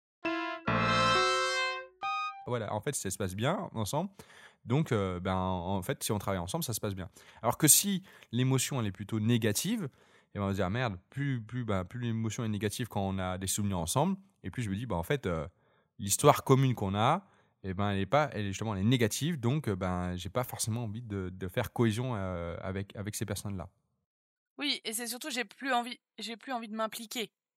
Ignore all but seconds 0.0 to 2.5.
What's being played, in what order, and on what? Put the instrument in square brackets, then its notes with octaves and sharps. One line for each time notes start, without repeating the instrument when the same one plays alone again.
[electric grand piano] E4 E7 [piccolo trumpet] F4
[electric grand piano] A#1 A3 [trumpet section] C5 [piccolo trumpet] E6
[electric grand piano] F#4
[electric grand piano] G5 [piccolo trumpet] D#6